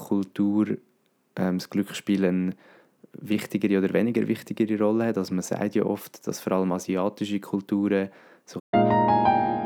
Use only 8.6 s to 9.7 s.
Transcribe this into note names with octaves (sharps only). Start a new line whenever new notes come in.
A#2 G#3 D#4 F5
A#5
G#5
G5